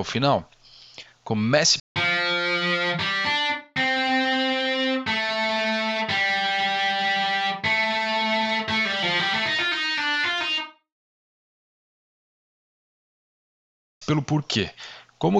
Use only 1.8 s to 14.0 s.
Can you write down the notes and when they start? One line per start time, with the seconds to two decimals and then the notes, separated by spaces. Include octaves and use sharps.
1.97 F3
3.00 G3
3.25 D4
3.77 C4
5.07 A3
6.09 G3
7.65 A3
8.69 A3
8.85 G3
9.02 F3
9.19 G3
9.33 A3
9.45 D#4
9.58 F4
9.72 D#4
9.97 D4
10.24 F4
10.41 D#4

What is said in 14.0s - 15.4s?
pelo porquê. Como